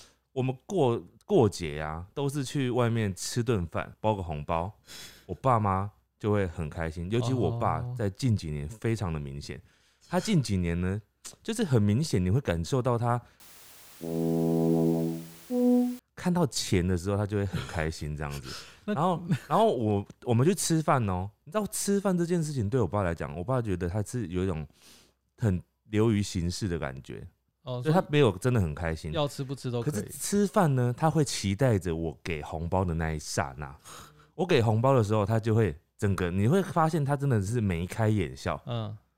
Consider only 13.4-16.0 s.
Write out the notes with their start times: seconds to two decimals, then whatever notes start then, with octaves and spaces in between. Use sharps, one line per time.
14.03 E2
15.51 B3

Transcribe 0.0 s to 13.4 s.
我们过过节呀、都是去外面吃顿饭，包个红包，我爸妈就会很开心。尤其我爸哦在近几年非常的明显，他近几年呢，就是很明显你会感受到他